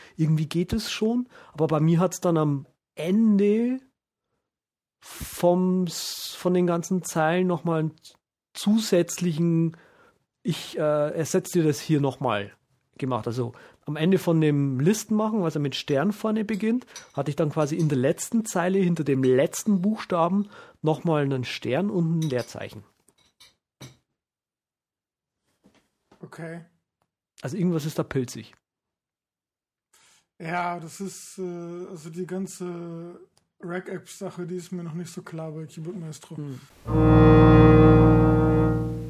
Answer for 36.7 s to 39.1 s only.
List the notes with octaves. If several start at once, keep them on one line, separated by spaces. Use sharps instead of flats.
A#1 D#3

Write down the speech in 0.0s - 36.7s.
Irgendwie geht es schon, aber bei mir hat es dann am Ende vom, von den ganzen Zeilen nochmal zusätzlichen, ich äh, ersetze dir das hier nochmal gemacht. Also am Ende von dem Listenmachen, was er mit Stern vorne beginnt, hatte ich dann quasi in der letzten Zeile hinter dem letzten Buchstaben nochmal einen Stern und ein Leerzeichen. Okay. Also irgendwas ist da pilzig. Ja, das ist äh, also die ganze Rack-App-Sache, die ist mir noch nicht so klar bei Keyboard Maestro. Hm.